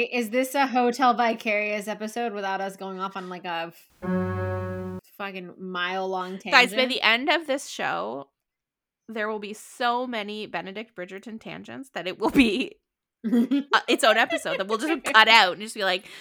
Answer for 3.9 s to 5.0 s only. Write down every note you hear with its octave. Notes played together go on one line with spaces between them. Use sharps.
G2 F#3